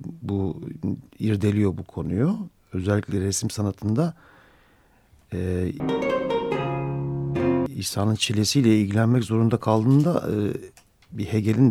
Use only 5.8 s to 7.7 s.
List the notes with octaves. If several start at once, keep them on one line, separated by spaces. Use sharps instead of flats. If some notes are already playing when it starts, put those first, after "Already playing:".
Already playing: C2 C3 D#3 F#3
A#4
C#5
C5
A#4
C#2 C#3 F3 G#4
F#2 C#3 F3 C4 F4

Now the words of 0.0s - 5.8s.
bu irdeliyor bu konuyu. Özellikle resim sanatında e,